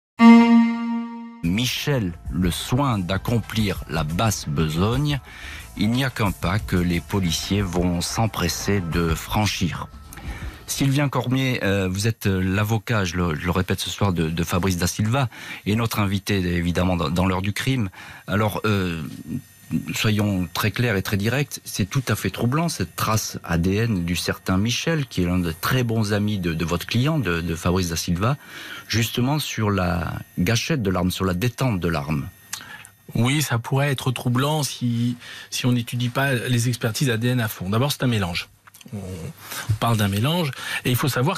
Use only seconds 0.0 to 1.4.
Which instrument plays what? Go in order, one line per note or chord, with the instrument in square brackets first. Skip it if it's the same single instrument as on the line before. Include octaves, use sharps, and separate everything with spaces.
[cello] A#3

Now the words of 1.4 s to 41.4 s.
Michel le soin d'accomplir la basse besogne, il n'y a qu'un pas que les policiers vont s'empresser de franchir. Sylvien Cormier, euh, vous êtes l'avocat, je le, répète ce soir, de, Fabrice da Silva, et notre invité évidemment dans, dans l'heure du crime. Alors, euh, soyons très clairs et très directs, c'est tout à fait troublant cette trace ADN du certain Michel, qui est l'un des très bons amis de, votre client, de, de, Fabrice da Silva, justement sur la gâchette de l'arme, sur la détente de l'arme. Oui, ça pourrait être troublant si, si on n'étudie pas les expertises ADN à fond. D'abord, c'est un mélange. On parle d'un mélange. Et il faut savoir